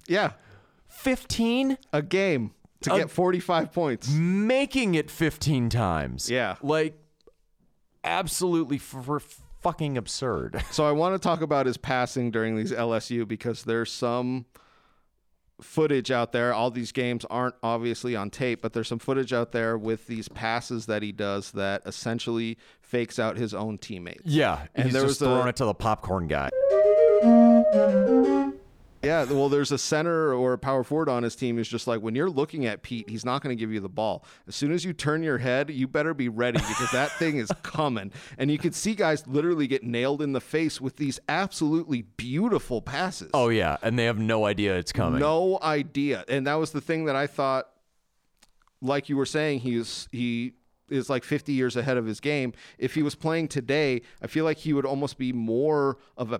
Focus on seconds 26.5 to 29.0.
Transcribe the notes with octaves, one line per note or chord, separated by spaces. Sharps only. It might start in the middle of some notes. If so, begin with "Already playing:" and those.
C5
C#5
G4 D#5
G#4
A#4
G#4
A#3
D#5
G#3 C#5
G3 C5
C4 A#4
C#4 G4